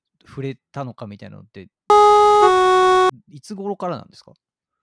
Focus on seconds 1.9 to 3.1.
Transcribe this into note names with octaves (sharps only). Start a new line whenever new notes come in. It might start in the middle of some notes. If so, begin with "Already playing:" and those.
Already playing: G#4
F#4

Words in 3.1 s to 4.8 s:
いつ頃からなんですか？